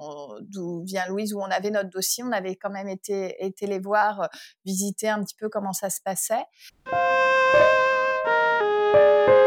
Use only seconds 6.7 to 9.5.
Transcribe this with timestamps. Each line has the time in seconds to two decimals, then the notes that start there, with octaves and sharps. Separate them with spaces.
6.92 C5 F5
7.54 D5
7.60 D#5
8.27 A#4
8.60 G#4
8.94 D5
9.28 C5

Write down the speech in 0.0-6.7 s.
d'où vient Louise, où on avait notre dossier, on avait quand même été été les voir, euh, visiter un petit peu comment ça se passait,